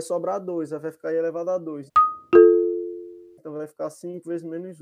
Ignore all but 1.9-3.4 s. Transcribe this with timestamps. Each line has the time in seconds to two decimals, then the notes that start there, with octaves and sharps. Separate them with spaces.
1.96 D#6
2.33 F4 A4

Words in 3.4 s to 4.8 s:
então vai ficar 5 vezes menos